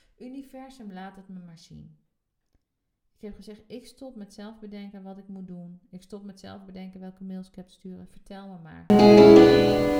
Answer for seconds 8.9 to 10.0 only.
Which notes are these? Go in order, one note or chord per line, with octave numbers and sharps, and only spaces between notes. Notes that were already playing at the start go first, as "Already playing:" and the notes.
Already playing: B2 G#3
E4 G#4
C#4 E4
B3 D4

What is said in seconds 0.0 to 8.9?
Universum, laat het me maar zien. Ik heb gezegd: ik stop met zelf bedenken wat ik moet doen. Ik stop met zelf bedenken welke mails ik heb te sturen. Vertel me maar.